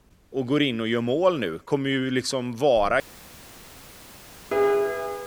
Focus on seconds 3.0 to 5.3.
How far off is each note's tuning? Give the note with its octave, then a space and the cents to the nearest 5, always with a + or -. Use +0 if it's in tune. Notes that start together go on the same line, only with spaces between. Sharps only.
G#4 -40 B4 -5 E5 +0